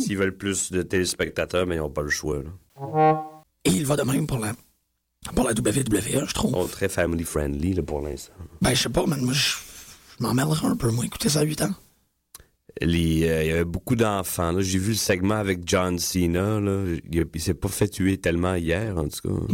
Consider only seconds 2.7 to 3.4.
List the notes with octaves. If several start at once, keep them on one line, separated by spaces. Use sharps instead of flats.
C#3
A2
D#3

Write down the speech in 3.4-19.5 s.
Et il va de même pour la. Pour la WWE, je trouve. Ils sont très family friendly là, pour l'instant. Ben, je sais pas, man. Moi, je, je un peu, moi. Écoutez ça à 8 ans. Les, euh, il y avait beaucoup d'enfants. J'ai vu le segment avec John Cena. Là. Il, il s'est pas fait tuer tellement hier, en tout cas.